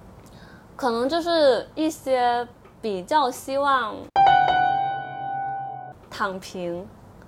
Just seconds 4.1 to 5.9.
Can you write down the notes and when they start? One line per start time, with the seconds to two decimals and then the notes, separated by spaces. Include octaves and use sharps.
4.16 G5
4.27 F#5
4.48 F#5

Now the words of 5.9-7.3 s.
躺平，